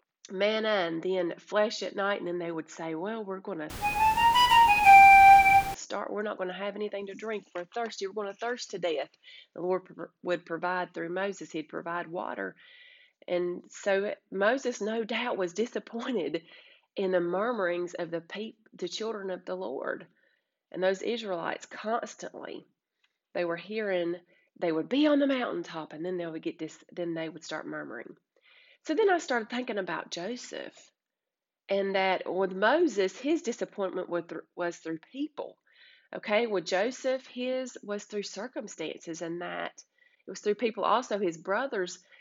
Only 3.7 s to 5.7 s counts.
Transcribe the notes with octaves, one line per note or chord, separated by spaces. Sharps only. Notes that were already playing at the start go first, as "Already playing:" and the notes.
G#5
A5
A#5
B5
A#5
G#5
G5